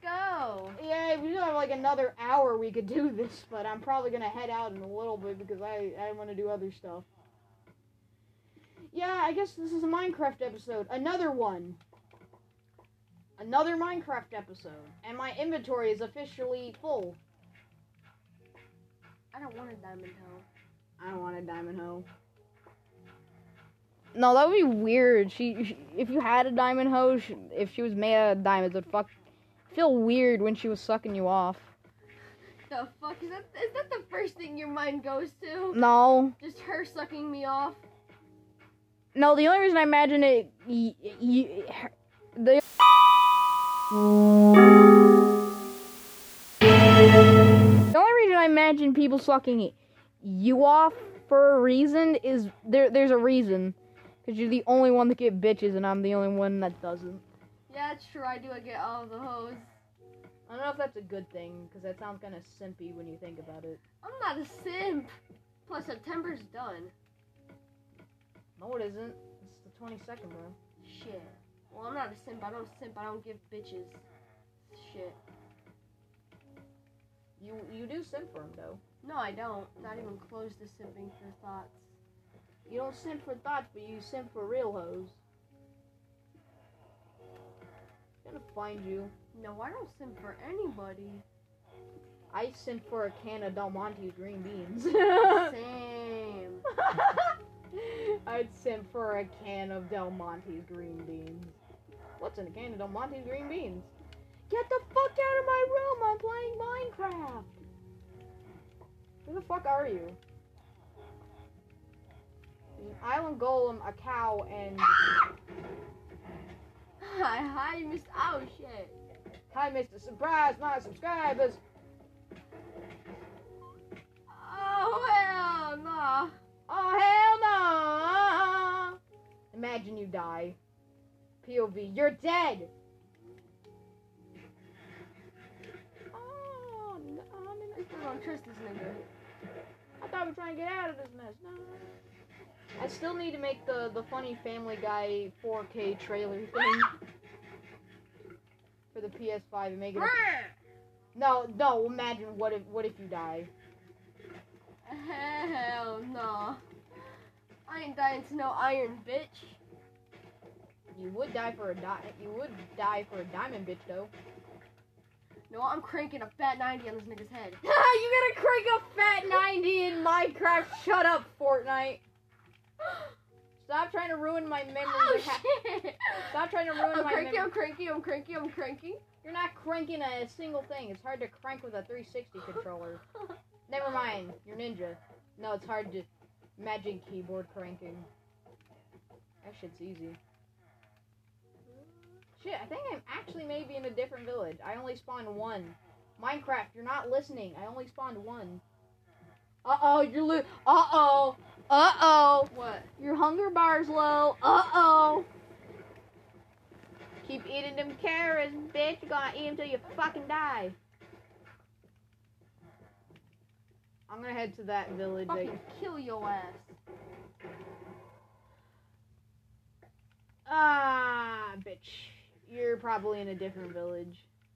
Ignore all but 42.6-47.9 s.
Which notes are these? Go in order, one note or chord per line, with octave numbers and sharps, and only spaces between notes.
B5 D6 D#6
G#3
B3 G4 G#4
G#2 B2 A#3 A4 E5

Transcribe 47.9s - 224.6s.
only reason I imagine people sucking you off for a reason is there. There's a reason, because you're the only one that get bitches, and I'm the only one that doesn't. Yeah, true. I do. I get all the hoes. I don't know if that's a good thing, because that sounds kind of simpy when you think about it. I'm not a simp. Plus, September's done. No, it isn't. It's the 22nd, bro. Shit. Well, I'm not a simp. I don't simp. I don't give bitches. Shit. You you do simp for him though. No, I don't. Not even close to simping for thoughts. You don't simp for thoughts, but you simp for real hoes. Gonna find you. No, I don't simp for anybody. I simp for a can of Del Monte green beans. Same. I'd simp for a can of Del Monte green beans. What's in a can of Del Monte green beans? Get the fuck out of my room! I'm playing Minecraft! Who the fuck are you? There's an island golem, a cow, and Hi, hi, Mr. Oh shit. hi, Mr. Surprise, my subscribers. Oh hell no. Oh hell no! Imagine you die. POV, you're dead. Oh, no, I'm in I still don't trust this nigga. I thought we were trying to get out of this mess. No. I still need to make the the funny Family Guy 4K trailer thing for the PS5 and make it. A, no, no. Imagine what if what if you die? Hell no. I ain't dying to no iron bitch. You would die for a di- You would die for a diamond bitch though. No, I'm cranking a fat 90 on this nigga's head. you gotta crank a fat 90 in Minecraft. Shut up, Fortnite. Stop trying to ruin my memory. Oh shit! Stop trying to ruin I'm my cranky, memory. I'm cranky, I'm cranky, I'm cranky. You're not cranking a single thing. It's hard to crank with a 360 controller. Never mind. You're ninja. No, it's hard to imagine keyboard cranking. That shit's easy. Shit, I think I'm actually maybe in a different village. I only spawned one. Minecraft, you're not listening. I only spawned one. Uh oh, you're lo- Uh oh. Uh oh. What? Your hunger bar's low. Uh oh. Keep eating them carrots, bitch. You're gonna eat them till you fucking die. I'm gonna head to that village. I- Fucking kill your ass. Ah, bitch. You're probably in a different village.